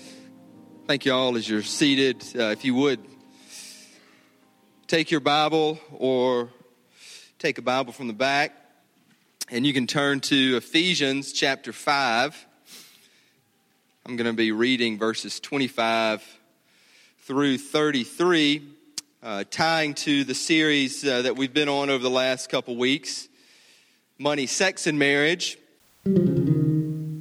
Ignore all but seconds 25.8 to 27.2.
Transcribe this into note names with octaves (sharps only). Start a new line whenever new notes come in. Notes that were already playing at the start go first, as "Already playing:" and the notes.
G3
F3
C#3
C#3
D#3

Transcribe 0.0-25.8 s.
Thank you all as you're seated. Uh, if you would take your Bible or take a Bible from the back, and you can turn to Ephesians chapter 5. I'm going to be reading verses 25 through 33, uh, tying to the series uh, that we've been on over the last couple weeks Money, Sex, and Marriage.